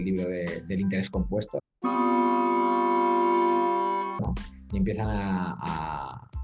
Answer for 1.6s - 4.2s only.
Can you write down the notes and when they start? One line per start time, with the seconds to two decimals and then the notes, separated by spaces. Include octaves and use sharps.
1.84 G3 B3 C4 F4 C#6 D#6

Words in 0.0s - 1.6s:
libro del interés compuesto,